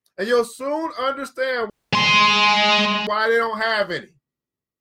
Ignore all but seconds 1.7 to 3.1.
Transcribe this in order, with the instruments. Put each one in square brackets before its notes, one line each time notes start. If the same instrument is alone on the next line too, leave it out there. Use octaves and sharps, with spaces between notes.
[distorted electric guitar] G#3 C6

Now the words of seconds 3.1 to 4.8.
why they don't have any.